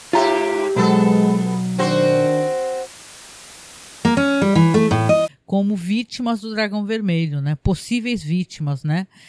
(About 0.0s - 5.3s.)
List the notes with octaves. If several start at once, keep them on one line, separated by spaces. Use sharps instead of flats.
G#2 F4 G4 A#5
B1 F#3 G#3 B3 A4
D#3 C4 D4 F#4 C5
A#3
C#4
G3
E3
A3
A2
D#5